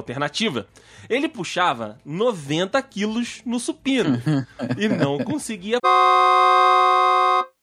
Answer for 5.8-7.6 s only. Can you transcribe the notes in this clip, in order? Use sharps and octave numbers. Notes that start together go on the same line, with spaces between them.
F#4 C5 D#6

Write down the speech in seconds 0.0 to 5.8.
alternativa, ele puxava 90 quilos no supino e não conseguia